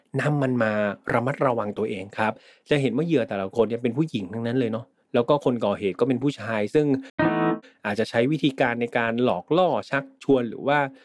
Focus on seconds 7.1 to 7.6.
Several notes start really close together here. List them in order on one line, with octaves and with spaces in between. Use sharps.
D#4 E3 B3 A3